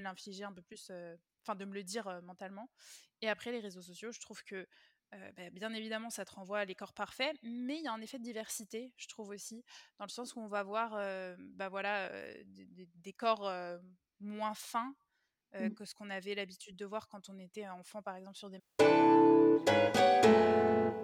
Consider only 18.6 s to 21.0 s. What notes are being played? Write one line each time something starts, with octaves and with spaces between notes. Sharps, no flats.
C3 E3 D4 A4 B4
G#2 B4 C#5 F5
B3 G4 C#5 F#5
F#2 A#2 G#3 A3 B3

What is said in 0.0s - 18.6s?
l'infliger un peu plus enfin de me le dire mentalement. Et après les réseaux sociaux je trouve que euh, bah, bien évidemment, ça te renvoie à les corps parfaits, mais il y a un effet de diversité, je trouve aussi, dans le sens où on va voir euh, bah, voilà, euh, des, corps moins fins mmh. que ce qu'on avait l'habitude de voir quand on était enfant, par exemple, sur des